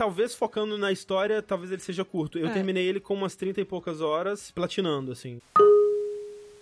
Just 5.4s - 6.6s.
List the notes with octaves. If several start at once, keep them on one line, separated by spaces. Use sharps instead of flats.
G#4 D#6